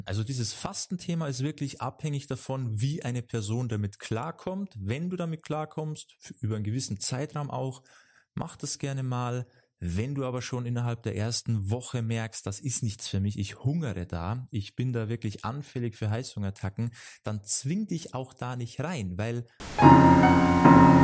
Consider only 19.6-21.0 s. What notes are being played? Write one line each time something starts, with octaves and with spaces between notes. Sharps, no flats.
G#5
F#1 F2 C#3 F3 A#5
F#5
F#1 F2 C#3 F3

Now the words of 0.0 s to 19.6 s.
Also dieses Fastenthema ist wirklich abhängig davon, wie eine Person damit klarkommt. Wenn du damit klarkommst, über einen gewissen Zeitraum auch, mach das gerne mal wenn du aber schon innerhalb der ersten Woche merkst, das ist nichts für mich, ich hungere da, ich bin da wirklich anfällig für Heißhungerattacken, dann zwing dich auch da nicht rein, weil